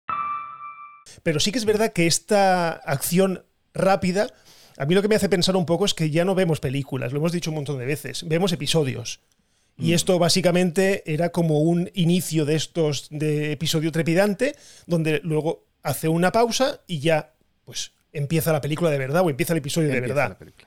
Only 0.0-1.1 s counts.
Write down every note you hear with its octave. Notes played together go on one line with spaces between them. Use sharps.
D6 E6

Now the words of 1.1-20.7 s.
pero sí que es verdad que esta acción rápida, a mí lo que me hace pensar un poco es que ya no vemos películas, lo hemos dicho un montón de veces, vemos episodios. Y mm. esto básicamente era como un inicio de estos de episodio trepidante, donde luego hace una pausa y ya, pues, empieza la película de verdad o empieza el episodio de verdad.